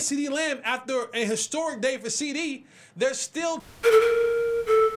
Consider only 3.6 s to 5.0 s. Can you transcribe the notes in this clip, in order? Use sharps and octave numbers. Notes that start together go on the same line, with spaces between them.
A#4
A4
A#4
A4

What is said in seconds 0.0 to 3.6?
CeeDee Lamb, after a historic day for CeeDee, they're still